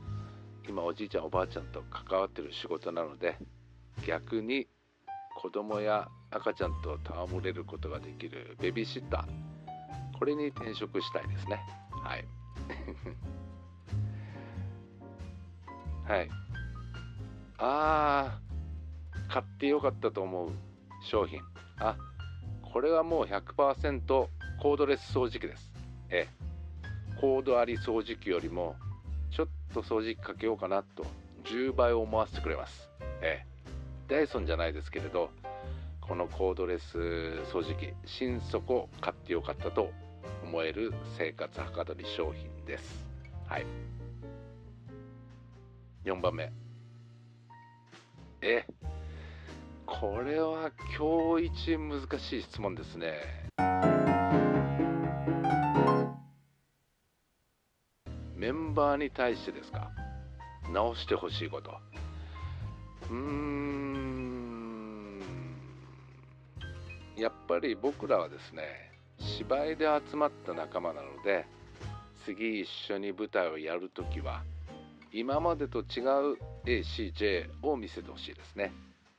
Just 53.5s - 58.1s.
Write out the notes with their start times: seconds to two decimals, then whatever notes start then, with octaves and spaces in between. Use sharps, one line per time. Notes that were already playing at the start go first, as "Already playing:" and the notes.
53.58 F#2 F#5
53.82 D3 F3 G#3 C4 E5
54.07 F#2 F5
54.30 D3 F3 G#3 C4
54.54 C#2
54.79 C#3 E3
55.03 C#2
55.27 C#3 E3
55.44 G5
55.50 D2 F#5
55.63 A5
55.74 C#3 F3 G#3 B3 A#5
55.87 C6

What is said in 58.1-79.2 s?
メンバーに対してですか？直してほしいこと。うーん。やっぱり僕らはですね芝居で集まった仲間なので次一緒に舞台をやるときは今までと違う ACJ を見せてほしいですね。